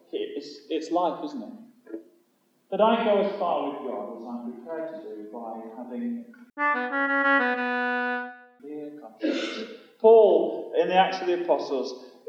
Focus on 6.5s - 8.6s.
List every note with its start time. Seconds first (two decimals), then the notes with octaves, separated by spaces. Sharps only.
6.59 D4
6.75 B3
6.92 C#4
7.08 C#4
7.24 C#4
7.40 B3
7.56 B3